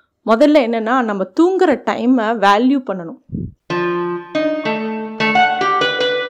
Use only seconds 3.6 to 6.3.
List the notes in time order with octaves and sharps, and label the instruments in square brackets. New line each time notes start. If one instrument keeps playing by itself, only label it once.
[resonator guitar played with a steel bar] F3
D#4
A3
A3
F#5
G4
B4
B4